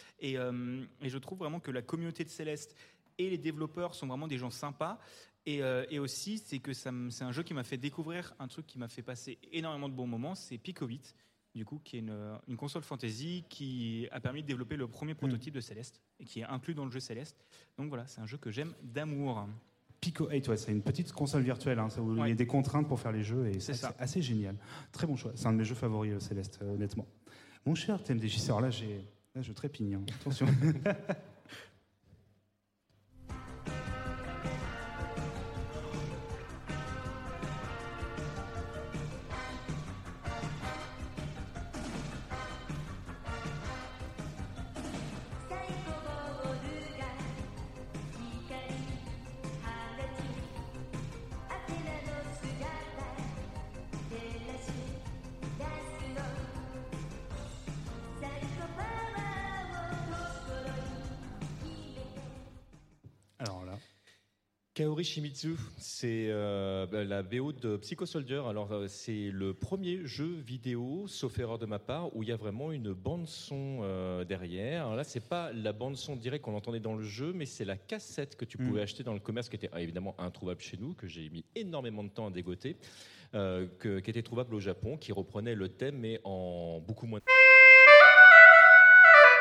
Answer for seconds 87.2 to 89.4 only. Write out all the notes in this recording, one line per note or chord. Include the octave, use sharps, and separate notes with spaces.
C5
D5
F#5
F#5
E5
F#5
E5
F#5
E5
D5
B4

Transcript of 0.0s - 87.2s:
Et, euh, et je trouve vraiment que la communauté de Céleste et les développeurs sont vraiment des gens sympas. Et, euh, et aussi, c'est que c'est un jeu qui m'a fait découvrir un truc qui m'a fait passer énormément de bons moments, c'est Pico 8, du coup, qui est une, une console fantasy qui a permis de développer le premier prototype de Céleste et qui est inclus dans le jeu Céleste. Donc voilà, c'est un jeu que j'aime d'amour. Pico 8, ouais, c'est une petite console virtuelle. Hein, ça, où il y a Ouais. des contraintes pour faire les jeux et C'est assez, assez génial. Très bon choix. C'est un de mes jeux favoris, euh, Céleste, euh, honnêtement. Mon cher TMDJC, alors là, j'ai, là, je trépigne. hein. Attention. Kaori Shimizu, c'est euh, bah, la BO de Psycho Soldier. Alors, euh, c'est le premier jeu vidéo, sauf erreur de ma part, où il y a vraiment une bande-son euh, derrière. Alors là, c'est pas la bande-son directe qu'on entendait dans le jeu, mais c'est la cassette que tu Mm. pouvais acheter dans le commerce, qui était ah, évidemment introuvable chez nous, que j'ai mis énormément de temps à dégoter, euh, que- qui était trouvable au Japon, qui reprenait le thème, mais en beaucoup moins